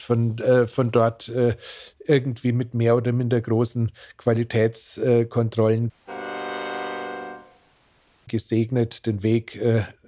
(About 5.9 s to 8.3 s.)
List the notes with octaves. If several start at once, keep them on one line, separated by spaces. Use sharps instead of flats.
G2 B2 A#3 C5 F#5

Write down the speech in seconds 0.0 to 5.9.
von, äh, von dort äh, irgendwie mit mehr oder minder großen Qualitätskontrollen